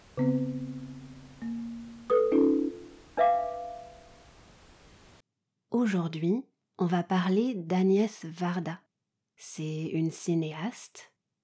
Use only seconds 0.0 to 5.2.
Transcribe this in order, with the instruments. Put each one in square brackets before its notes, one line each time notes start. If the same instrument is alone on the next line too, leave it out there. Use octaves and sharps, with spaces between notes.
[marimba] C#3 B3 C4
A#3
A4 B4 D#6
C#4 D#4 F4 A4
[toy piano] D4 B4 E5 F5 D6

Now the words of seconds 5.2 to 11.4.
Aujourd'hui, on va parler d'Agnès Varda. C'est une cinéaste.